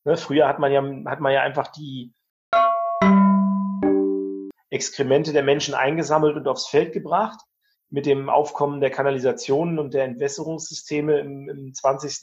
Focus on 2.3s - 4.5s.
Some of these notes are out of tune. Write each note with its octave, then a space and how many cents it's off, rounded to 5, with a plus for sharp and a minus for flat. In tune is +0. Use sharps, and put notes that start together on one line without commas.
F5 -40 C#6 +0
G3 -10 E5 +0 B5 +25
D4 +0 G4 -15